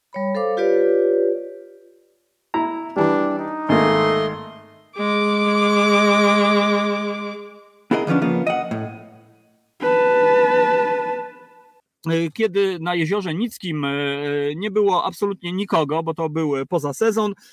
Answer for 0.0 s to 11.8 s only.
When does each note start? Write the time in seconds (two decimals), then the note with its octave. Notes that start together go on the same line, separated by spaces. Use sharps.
0.13 G3 C#5 B5
0.35 A4 C5 F5 D6
0.57 F4 G4 B4 C#5 D5
2.54 E4 A#5
2.96 E3 G3 D4
3.39 D#4
3.69 G#1 A3 A#3 D#5 C6
4.97 G#3 D6
7.91 B3 E4 G#4 A#4 D#5
8.07 D3 F3 B3 C#4 D4
8.21 C#3 F3 A#3 B3
8.47 D#5 F#5
8.71 A2
9.82 B4 A5